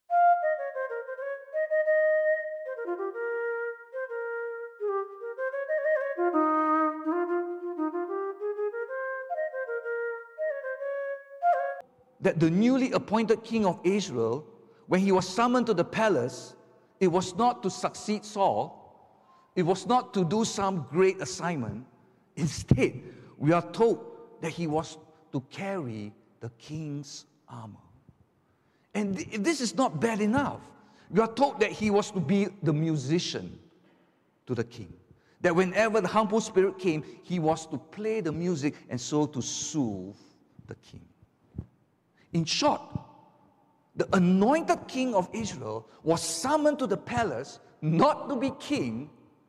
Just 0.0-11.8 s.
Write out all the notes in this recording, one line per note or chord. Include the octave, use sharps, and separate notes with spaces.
F5
D#5
C#5
C5
A#4
C5
C5
C#5
D#5
D#5
D#5
C5
A#4
F4
G4
A#4
C5
A#4
G#4
G4
A#4
C5
C#5
D#5
C#5
D#5
C5
C#5
F4
D#4
D#4
F4
F4
F4
D#4
F4
G4
G#4
G#4
A#4
C5
F5
D#5
C5
A#4
A#4
D#5
C#5
C5
C#5
F5
C5
C#5